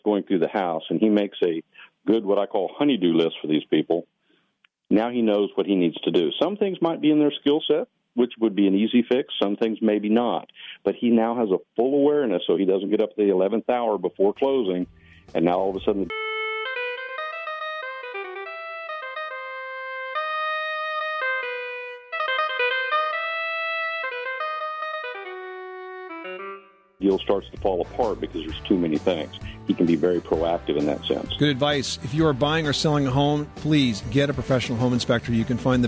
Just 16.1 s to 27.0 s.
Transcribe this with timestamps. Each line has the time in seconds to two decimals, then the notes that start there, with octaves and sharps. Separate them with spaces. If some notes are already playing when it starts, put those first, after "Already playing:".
Already playing: A4
16.65 C5
16.76 B4
16.97 C5
17.09 C5
17.18 D#5
17.33 E5
17.47 D#5
17.61 D#5
17.83 C5
18.03 B4
18.14 G4
18.24 F#4
18.36 G4
18.46 E5
18.89 D#5
19.02 C5
19.16 D#5
19.31 C5
20.15 D#5
21.01 D#5
21.22 C5
21.43 B4
22.13 E5
22.20 D#5
22.28 C5
22.38 D#5
22.49 C5
22.59 B4
22.71 C5
22.92 D#5
23.13 E5
24.03 C5
24.11 B4
24.26 C5
24.40 D#5
24.61 D#5
24.82 D#5
24.93 D#5
25.04 B4
25.15 G4
25.25 F#4
26.09 E4
26.24 F#3
26.39 G3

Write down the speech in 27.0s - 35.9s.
deal starts to fall apart because there's too many things. He can be very proactive in that sense. Good advice. If you are buying or selling a home, please get a professional home inspector. You can find the